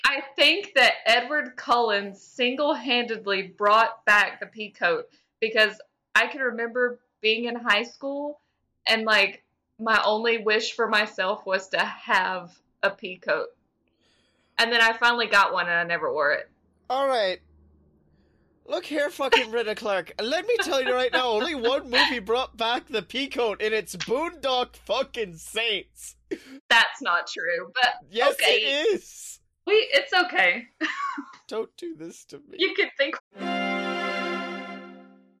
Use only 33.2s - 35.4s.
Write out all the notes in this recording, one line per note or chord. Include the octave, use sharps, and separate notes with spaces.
G3 C4 F4 F5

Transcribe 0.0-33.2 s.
I think that Edward Cullen single handedly brought back the peacoat because I can remember being in high school and, like, my only wish for myself was to have a pea coat. And then I finally got one and I never wore it. All right. Look here, fucking Rita Clark. Let me tell you right now, only one movie brought back the peacoat, and it's Boondock fucking Saints. That's not true, but Yes, Okay. it is. we it's okay. Don't do this to me. You can think